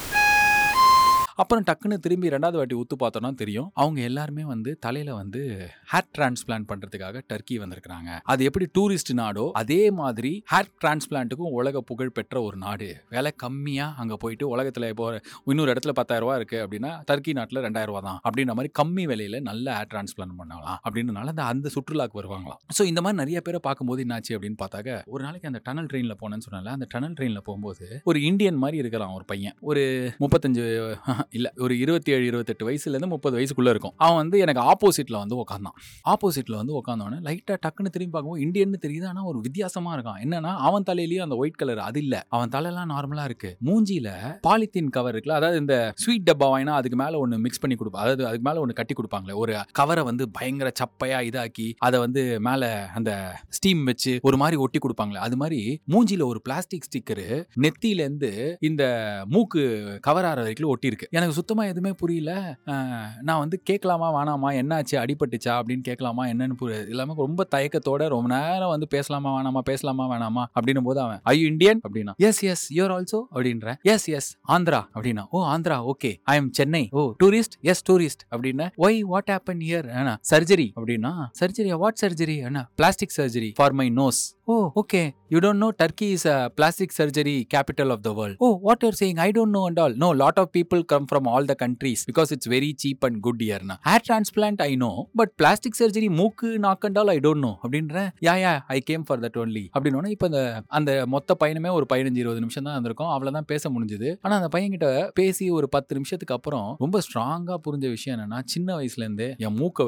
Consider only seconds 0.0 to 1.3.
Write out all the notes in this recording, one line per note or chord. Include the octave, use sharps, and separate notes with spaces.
G#5
C6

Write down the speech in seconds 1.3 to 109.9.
அப்புறம் டக்குன்னு திரும்பி ரெண்டாவது வாட்டி உத்து பார்த்தோம்னா தெரியும் அவங்க எல்லாருமே வந்து தலையில் வந்து ஹேர் டிரான்ஸ்பிளான்ட் பண்ணுறதுக்காக டர்க்கி வந்திருக்காங்க அது எப்படி டூரிஸ்ட் நாடோ அதே மாதிரி ஹேர் டிரான்ஸ்பிளான்ட்டுக்கும் உலக புகழ் பெற்ற ஒரு நாடு. விலை கம்மியா அங்க போயிட்டு உலகத்துல இப்போ இன்னொரு இடத்துல பத்தாயிரம் ரூபாய் இருக்கு அப்படின்னா டர்க்கி நாட்டுல ரெண்டாயிரம் ரூபாய் தான். அப்படின்ற மாதிரி கம்மி விலையில நல்ல ஹேர் டிரான்ஸ்பிளான் பண்ணலாம் அப்படின்றனால அந்த அந்த சுற்றுலாக்கு வருவாங்களாம். ஸோ இந்த மாதிரி நிறைய பேரை பார்க்கும்போது என்னாச்சு அப்படின்னு பார்த்தாக்க ஒரு நாளைக்கு அந்த டனல் ட்ரெயின்ல போனேன்னு சொன்னால அந்த டனல் ட்ரெயின்ல போகும்போது ஒரு இந்தியன் மாதிரி இருக்கிறான் ஒரு பையன். ஒரு முப்பத்தஞ்சு இல்ல ஒரு இருபத்தி ஏழு இருபத்தெட்டு வயசுல இருந்து முப்பது வயசுக்குள்ள இருக்கும். அவன் வந்து எனக்கு ஆப்போசிட்ல வந்து உட்காந்தான் ஆப்போசிட்ல வந்து உட்காந்தவன லைட்டா டக்குன்னு திரும்பி பார்க்கும்போது இந்தியன்னு தெரியுது. ஆனா ஒரு வித்தியாசமா இருக்கான். என்னன்னா அவன் தலையிலயும் அந்த ஒயிட் கலர் அது இல்ல. அவன் தலையெல்லாம் நார்மலா இருக்கு. மூஞ்சியில பாலித்தீன் கவர் இருக்குல்ல அதாவது இந்த ஸ்வீட் டப்பா வாங்கினா அதுக்கு மேல ஒன்று மிக்ஸ் பண்ணி கொடுப்பா அதாவது அதுக்கு மேல ஒன்று கட்டி கொடுப்பாங்களே ஒரு கவரை வந்து பயங்கர சப்பையா இதாக்கி அதை வந்து மேல அந்த ஸ்டீம் வச்சு ஒரு மாதிரி ஒட்டி கொடுப்பாங்களே அது மாதிரி மூஞ்சியில் ஒரு பிளாஸ்டிக் ஸ்டிக்கரு நெத்தியில இருந்து இந்த மூக்கு கவர் ஆகிற வரைக்கும் ஒட்டி இருக்கு எனக்கு சுத்தமா எதுவுமே புரியல. நான் வந்து கேட்கலாமா வேணாமா என்னாச்சு அடிபட்டுச்சா அப்படின்னு கேட்கலாமா என்னன்னு புரியல இல்லாம ரொம்ப தயக்கத்தோட ரொம்ப நேரம் வந்து பேசலாமா வேணாமா பேசலாமா வேணாமா அப்படின்னும் போது அவன் ஐ இண்டியன் அப்படின்னா yes yes you are also அப்படின்ற எஸ் எஸ் ஆந்திரா அப்படின்னா ஓ Andhra okay I am Chennai oh tourist yes tourist அப்படின்னு why what happen here surgery அப்படின்னா சர்ஜரி வாட் சர்ஜரி என்ன plastic surgery for my nose oh okay you don't know Turkey is a plastic surgery capital of the world oh what you're saying I don't know and all no lot of people come from all the countries because it's very cheap and good இயர்னா hair transplant I know but plastic surgery மூக்கு நாக்கண்டால் I don't know அப்படின்ற yeah yeah I I came for that only அப்படின்னு இப்போ அந்த அந்த மொத்த பயணமே ஒரு பதினஞ்சு இருபது நிமிஷம் தான் இருந்திருக்கும். அவ்வளோதான் பேச முடிஞ்சது. ஆனா அந்த பையன்கிட்ட பேசி ஒரு பத்து நிமிஷத்துக்கு அப்புறம் ரொம்ப ஸ்ட்ராங்கா புரிஞ்ச விஷயம் என்னன்னா சின்ன வயசுல இருந்தே என் மூக்கை